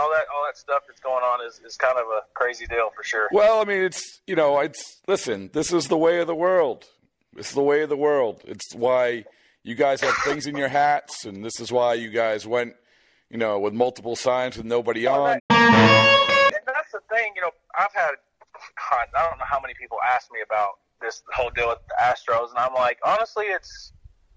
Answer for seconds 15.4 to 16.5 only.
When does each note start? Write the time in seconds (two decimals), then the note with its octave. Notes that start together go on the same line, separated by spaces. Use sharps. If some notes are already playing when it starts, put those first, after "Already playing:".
15.50 A#3
15.72 A2
15.85 C#5
16.29 C#5